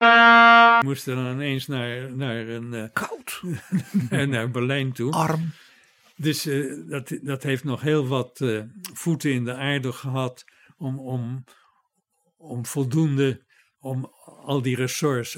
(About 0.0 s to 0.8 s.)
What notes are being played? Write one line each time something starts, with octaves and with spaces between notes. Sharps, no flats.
A#3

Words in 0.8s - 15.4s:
moesten dan ineens naar, naar een... Uh, Koud. naar, naar Berlijn toe. Arm. Dus uh, dat, dat heeft nog heel wat uh, voeten in de aarde gehad om, om, om voldoende, om al die ressorts